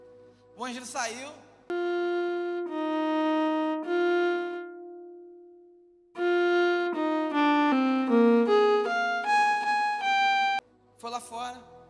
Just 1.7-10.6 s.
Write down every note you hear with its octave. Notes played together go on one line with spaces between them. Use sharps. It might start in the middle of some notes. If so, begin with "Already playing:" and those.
Already playing: F4
D#4
F4
F4
D#4
D4
C4
A#3
G#4
F5
G#5
G#5
G5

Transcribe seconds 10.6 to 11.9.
foi lá fora,